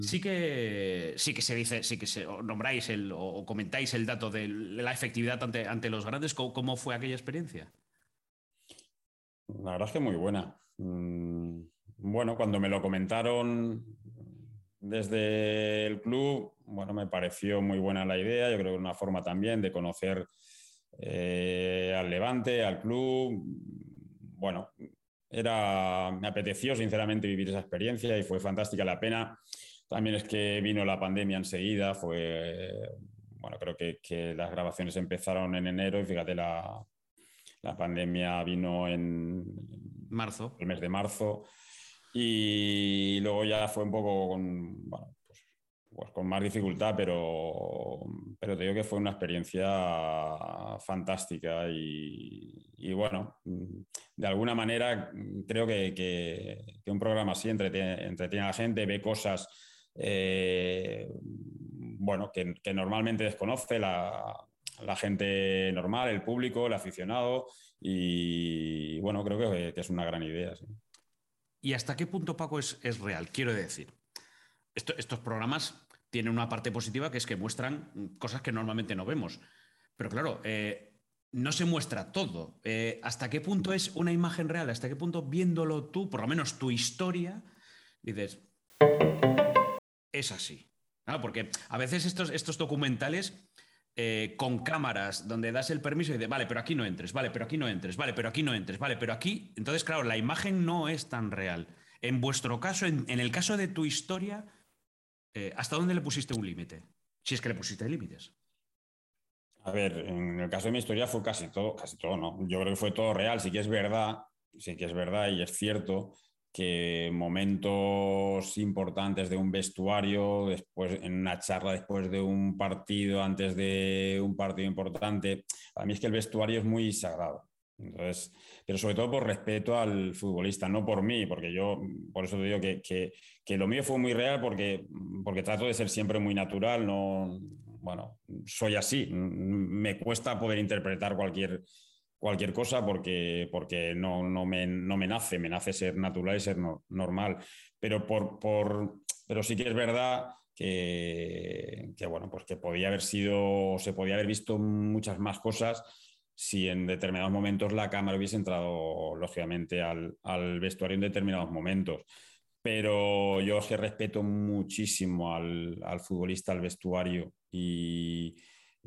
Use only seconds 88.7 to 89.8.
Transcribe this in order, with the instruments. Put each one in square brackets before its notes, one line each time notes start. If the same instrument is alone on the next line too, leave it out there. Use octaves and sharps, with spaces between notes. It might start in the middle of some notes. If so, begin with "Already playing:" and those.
[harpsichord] D3
D#2
C3
D4
C5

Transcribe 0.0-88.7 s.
sí, que, sí que se dice, sí que se, nombráis el, o comentáis el dato de la efectividad ante, ante los grandes. ¿Cómo, fue aquella experiencia? La verdad es que muy buena. Mm, bueno, cuando me lo comentaron desde el club, bueno, me pareció muy buena la idea. Yo creo que una forma también de conocer eh, al Levante, al club. Bueno, era, me apeteció sinceramente vivir esa experiencia y fue fantástica la pena. También es que vino la pandemia enseguida, fue, bueno, creo que, que las grabaciones empezaron en enero y fíjate, la, la pandemia vino en marzo. El mes de marzo. Y luego ya fue un poco con, bueno, pues con más dificultad, pero, pero te digo que fue una experiencia fantástica y, bueno, de alguna manera creo que, un programa así entretiene, a la gente, ve cosas eh, bueno, que, normalmente desconoce la, la, gente normal, el público, el aficionado y bueno, creo que, es una gran idea. ¿Y hasta qué punto, Paco, es, es real? Quiero decir, estos programas tienen una parte positiva que es que muestran cosas que normalmente no vemos. Pero claro, eh, no se muestra todo. Eh, ¿Hasta qué punto es una imagen real? ¿Hasta qué punto viéndolo tú, por lo menos tu historia, dices,